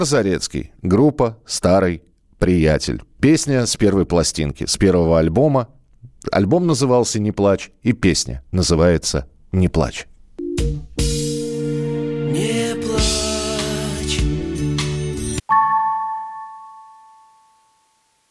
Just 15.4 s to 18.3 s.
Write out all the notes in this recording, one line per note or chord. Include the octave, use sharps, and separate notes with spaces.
A5 C#6 A6